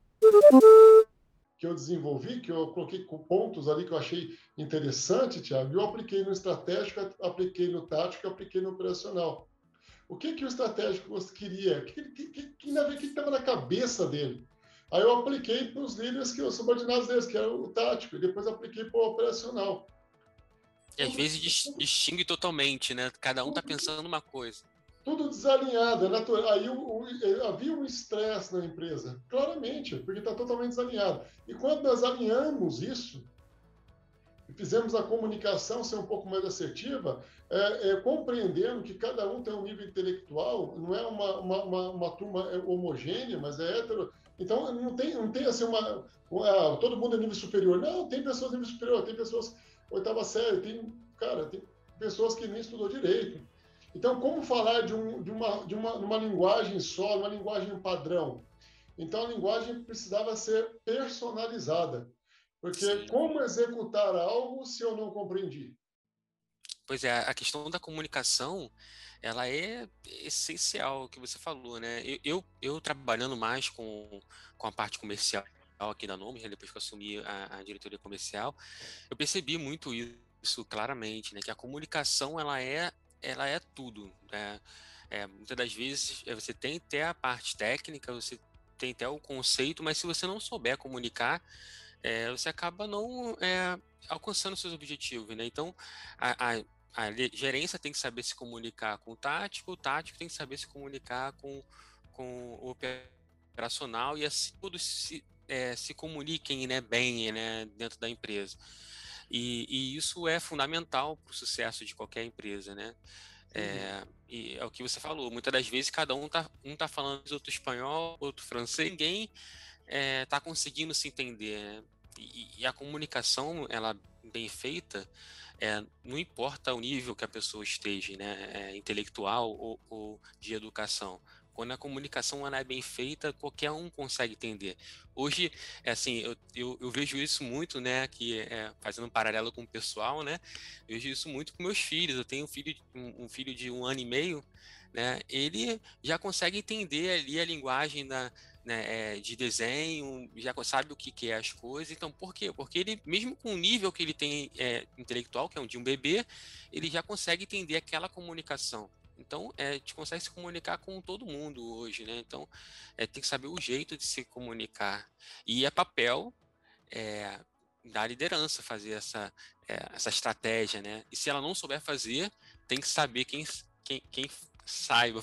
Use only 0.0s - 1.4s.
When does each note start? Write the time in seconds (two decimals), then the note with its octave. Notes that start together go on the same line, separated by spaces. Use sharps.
0.23 A4
0.32 G#4
0.42 D5
0.52 C4
0.61 A4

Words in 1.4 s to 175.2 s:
que eu desenvolvi, que eu coloquei pontos ali que eu achei interessante, Tiago, eu apliquei no estratégico, apliquei no tático, apliquei no operacional. O que que o estratégico queria? O que que, que, que estava na cabeça dele? Aí eu apliquei para os líderes que eu subordinados deles, que era o tático, e depois apliquei para o operacional. E às vezes distingue totalmente, né? Cada um está pensando uma coisa tudo desalinhado, é natural. Aí o, o, é, havia um estresse na empresa, claramente, porque está totalmente desalinhado. E quando nós alinhamos isso, e fizemos a comunicação ser um pouco mais assertiva, é, é, compreendendo que cada um tem um nível intelectual, não é uma, uma, uma, uma turma homogênea, mas é hétero. Então, não tem, não tem assim uma. uma todo mundo é nível superior. Não, tem pessoas nível superior, tem pessoas oitava série, tem, cara, tem pessoas que nem estudou direito então, como falar de, um, de, uma, de uma, uma linguagem só, uma linguagem padrão? Então, a linguagem precisava ser personalizada. Porque Sim. como executar algo se eu não compreendi? Pois é, a questão da comunicação, ela é essencial, o que você falou, né? Eu, eu, eu, trabalhando mais com, com a parte comercial aqui da Nomes, né, depois que eu assumi a, a diretoria comercial, eu percebi muito isso claramente, né? Que a comunicação, ela é ela é tudo. Né? É, muitas das vezes é, você tem até a parte técnica, você tem até o conceito, mas se você não souber comunicar, é, você acaba não é, alcançando seus objetivos. Né? Então, a, a, a, gerência tem que saber se comunicar com o tático, o tático tem que saber se comunicar com, com o operacional e assim todos se, é, se comuniquem né, bem né, dentro da empresa. E, e isso é fundamental para o sucesso de qualquer empresa, né? É, e é o que você falou, muitas das vezes cada um tá, um tá falando outro espanhol, outro francês, ninguém é, tá conseguindo se entender, né? e, e, a comunicação, ela bem feita, é, não importa o nível que a pessoa esteja, né, é, intelectual ou, ou, de educação, quando a comunicação é bem feita, qualquer um consegue entender. Hoje, é assim, eu, eu, eu vejo isso muito, né, que é, fazendo um paralelo com o pessoal, né, eu vejo isso muito com meus filhos. Eu tenho um filho, um, um filho de um ano e meio, né, ele já consegue entender ali a linguagem da, né, é, de desenho, já sabe o que, que é as coisas. Então, por quê? Porque ele, mesmo com o nível que ele tem é, intelectual, que é um de um bebê, ele já consegue entender aquela comunicação. Então, é, a gente consegue se comunicar com todo mundo hoje, né? Então, é, tem que saber o jeito de se comunicar. E é papel é, da liderança fazer essa, é, essa estratégia, né? E se ela não souber fazer, tem que saber quem, quem, quem saiba